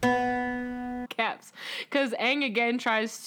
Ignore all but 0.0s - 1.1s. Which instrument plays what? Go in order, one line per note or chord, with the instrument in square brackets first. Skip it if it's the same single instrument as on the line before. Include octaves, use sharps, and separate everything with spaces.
[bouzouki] B3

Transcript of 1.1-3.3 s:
caps. Because Aang again tries